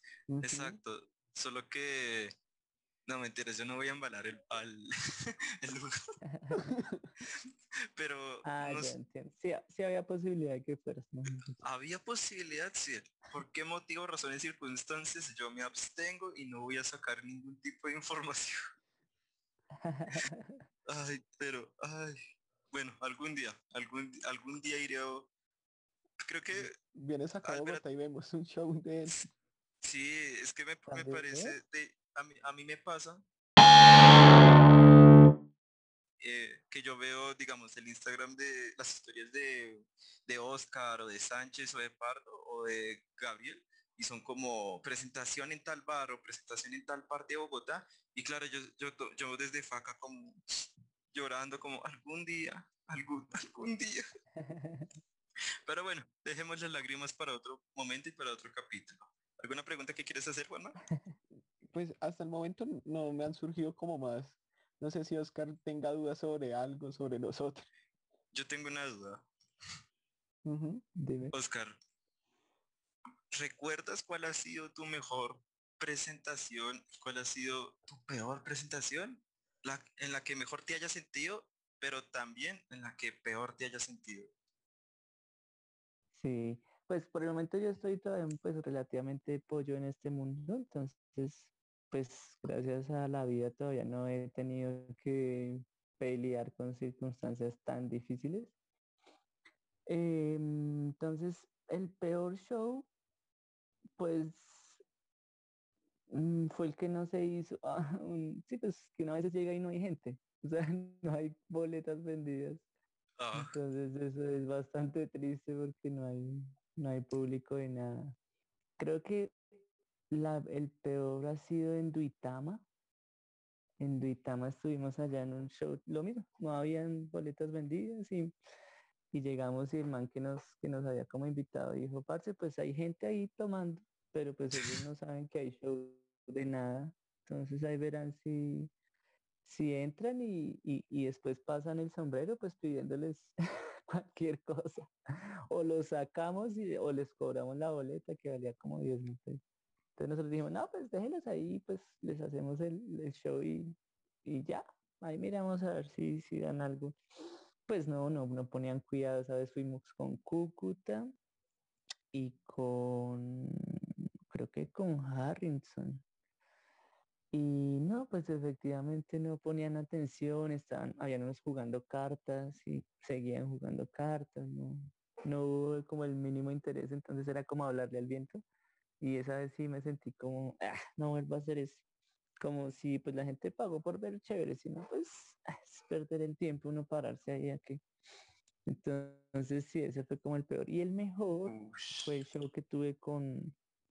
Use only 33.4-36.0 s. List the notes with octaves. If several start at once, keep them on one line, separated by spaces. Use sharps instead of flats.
D2 G#5